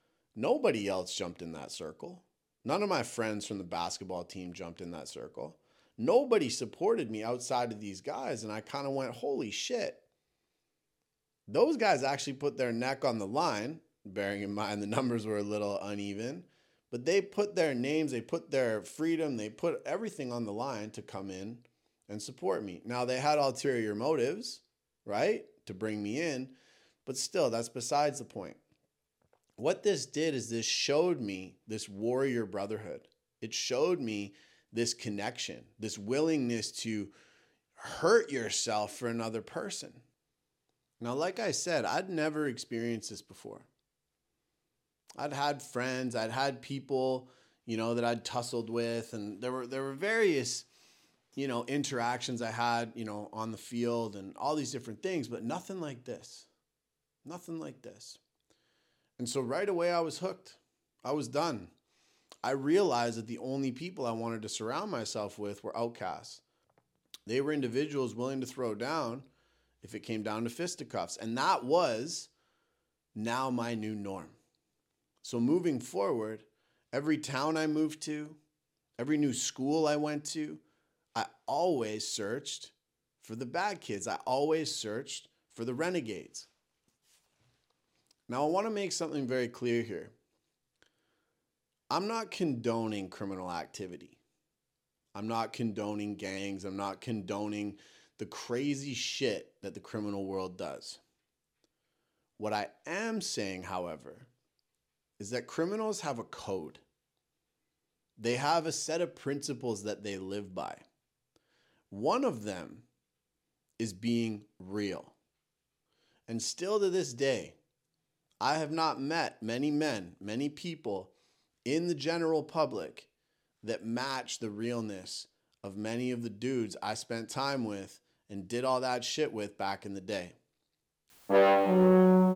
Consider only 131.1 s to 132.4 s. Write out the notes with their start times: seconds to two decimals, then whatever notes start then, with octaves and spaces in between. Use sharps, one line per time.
131.29 G2
131.66 F#3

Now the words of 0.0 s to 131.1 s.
nobody else jumped in that circle. None of my friends from the basketball team jumped in that circle. Nobody supported me outside of these guys. And I kind of went, holy shit. Those guys actually put their neck on the line, bearing in mind the numbers were a little uneven, but they put their names, they put their freedom, they put everything on the line to come in and support me. Now, they had ulterior motives, right, to bring me in, but still, that's besides the point what this did is this showed me this warrior brotherhood. It showed me this connection, this willingness to hurt yourself for another person. Now, like I said, I'd never experienced this before. I'd had friends, I'd had people, you know, that I'd tussled with, and there were there were various, you know, interactions I had, you know, on the field and all these different things, but nothing like this. Nothing like this. And so right away, I was hooked. I was done. I realized that the only people I wanted to surround myself with were outcasts. They were individuals willing to throw down if it came down to fisticuffs. And that was now my new norm. So moving forward, every town I moved to, every new school I went to, I always searched for the bad kids. I always searched for the renegades. Now, I want to make something very clear here. I'm not condoning criminal activity. I'm not condoning gangs. I'm not condoning the crazy shit that the criminal world does. What I am saying, however, is that criminals have a code. They have a set of principles that they live by. One of them is being real. And still to this day, I have not met many men, many people in the general public that match the realness of many of the dudes I spent time with and did all that shit with back in the day.